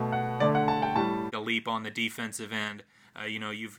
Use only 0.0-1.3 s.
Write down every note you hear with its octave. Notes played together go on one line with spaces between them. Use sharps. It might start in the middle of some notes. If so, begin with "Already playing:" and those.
Already playing: B2 A3
F#5
D3 A3 D5
F#5
A5
G5
A2 G3 A5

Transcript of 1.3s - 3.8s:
a leap on the defensive end. Uh, you know you've